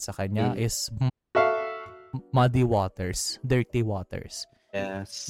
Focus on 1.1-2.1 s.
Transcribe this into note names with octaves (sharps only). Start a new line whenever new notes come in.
F#4 A4 E5 F5